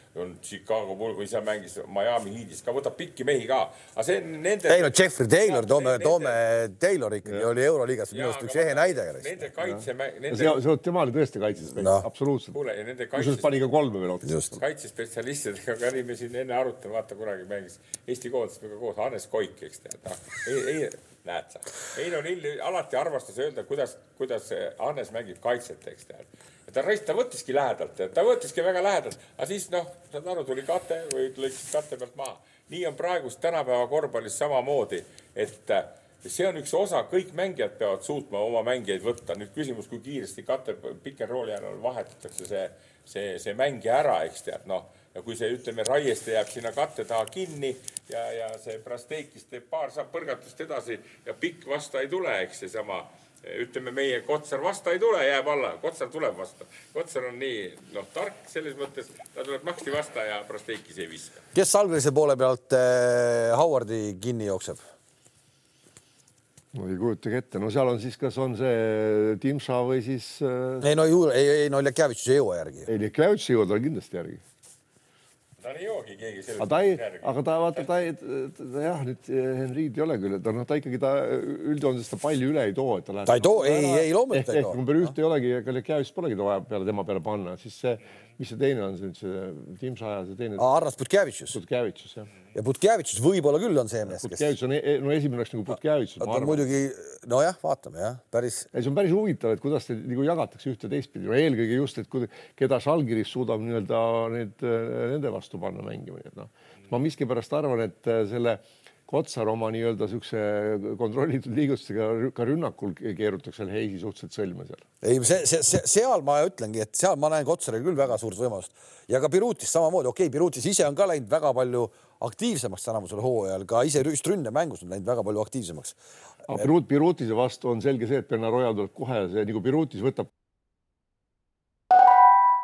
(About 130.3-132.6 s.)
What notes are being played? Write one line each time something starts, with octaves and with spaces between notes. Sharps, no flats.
F#5
G5
B5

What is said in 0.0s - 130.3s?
on Chicago Bull, kui seal mängis Miami Heatis ka, võtab pikki mehi ka. aga see nende. ei no Jeffrey Taylor, toome, toome Taylor ikkagi oli Euroliigas minu arust üks ehe näide. Nende kaitse. see, see, tema oli tõesti kaitses no., absoluutselt. kuule, ja nende kaitses. kusjuures pani ka kolme veel otsa. kaitsespetsialistidega ka nii me siin enne arutame, vaata kunagi mängis Eesti koondisega koos Hannes Koik, eks tead, noh, ei, ei näed sa. Heino Lill alati armastas öelda, kuidas, kuidas Hannes mängib kaitset, eks tead. ja ta raisk, ta võttiski lähedalt, ta võttiski väga lähedalt, aga siis noh, saad aru, tuli kate või lõikis katte pealt maha. nii on praegust tänapäeva korvpallis samamoodi, et see on üks osa, kõik mängijad peavad suutma oma mängijaid võtta. nüüd küsimus, kui kiiresti kate roll'i ajal vahetatakse see, see, see mängija ära, eks tead, noh ja kui see, ütleme, Raieste jääb sinna katte taha kinni ja, ja see Brasteikis teeb paar saab põrgatust edasi ja pikk vasta ei tule, eks seesama ütleme, meie Kotsar vasta ei tule, jääb alla, Kotsar tuleb vastu. Kotsar on nii noh, tark selles mõttes, ta tuleb naksti vasta ja Brasteikis ei viska. kes Salgrise poole pealt äh, Howardi kinni jookseb? ma ei kujutagi ette, no seal on siis, kas on see Timša või siis äh.... ei no ju ei, ei no Lekjavitš ei jõua järgi. ei, Lekjavitš ei jõua tal kindlasti järgi ta ei joogi keegi sellest. aga ta ei, aga ta vaata, ta ei, jah, nüüd eh, Henri'd ei ole küll, et noh, ta ikkagi ta üldjoontes ta palli üle ei too, et ta läheb. ta ei too, ei, ei loomulikult ei too. number ühte ei olegi, ega Lekjavist polegi vaja peale tema peale panna, siis see, mis see teine on, see nüüd see Timsa ja see teine. Arnas Butkevitšus. Butkevitšus jah ja Butkevitšus võib-olla küll on see mees, kes. Butkevitš on, e-, no esimene oleks nagu on muidugi, nojah, vaatame jah, päris. ei, see on päris huvitav, et kuidas te nagu jagatakse ühte teistpidi no,, eelkõige just, et keda Žalgiris suudab nii-öelda need nende vastu panna mängima, nii et noh, ma miskipärast arvan, et selle Kotsar oma nii-öelda siukse kontrollitud liigustusega ka rünnakul keerutakse seal Heisi suhteliselt sõlme seal. ei, see, see, see, seal ma ütlengi, et seal ma näen Kotsaril küll väga suurt võimalust ja ka Birutis samamoodi, okei okay,, Birutis ise on ka läinud väga palju aktiivsemaks tänavusel hooajal, ka ise just ründemängus on läinud väga palju aktiivsemaks. Aga Pirut, Pirutise vastu on selge see, et Bernarojal tuleb kohe see nagu Pirutis võtab